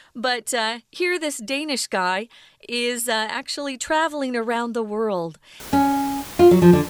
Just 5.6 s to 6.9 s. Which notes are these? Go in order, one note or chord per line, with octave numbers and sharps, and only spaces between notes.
C#4
F4
F#3
F3
D3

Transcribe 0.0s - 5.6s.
But uh, here, this Danish guy is uh, actually traveling around the world.